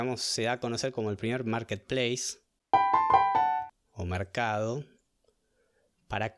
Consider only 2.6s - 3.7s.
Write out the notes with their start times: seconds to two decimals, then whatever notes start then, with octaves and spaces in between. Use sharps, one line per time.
2.73 G5 B5
2.93 A5 C6
3.10 C6
3.14 G5 B5
3.35 F#5 A5